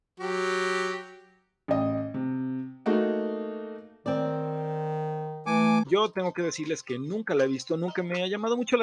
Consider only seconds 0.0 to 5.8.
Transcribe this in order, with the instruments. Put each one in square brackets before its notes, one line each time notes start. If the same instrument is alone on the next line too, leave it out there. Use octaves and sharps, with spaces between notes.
[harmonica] F#3 G4
[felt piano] A1 D#5
C3
A3 A#3 D#4 F#4
[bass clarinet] D#3 [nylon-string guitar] C4 D5
[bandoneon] E3 G#5 D6 [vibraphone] A3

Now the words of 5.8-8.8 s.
Yo tengo que decirles que nunca la he visto, nunca me ha llamado mucho la